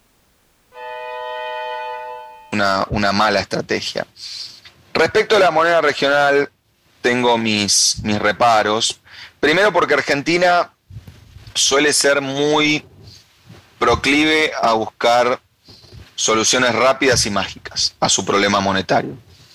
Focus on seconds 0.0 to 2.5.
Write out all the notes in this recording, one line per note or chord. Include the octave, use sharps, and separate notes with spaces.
B4 D#5 A5